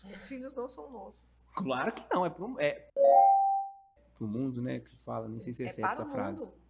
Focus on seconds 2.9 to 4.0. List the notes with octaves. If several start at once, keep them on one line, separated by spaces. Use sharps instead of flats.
C#5
F5
G5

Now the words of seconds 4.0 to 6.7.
pro mundo, né? Que fala, nem sei se é, é certa para essa o frase. mundo.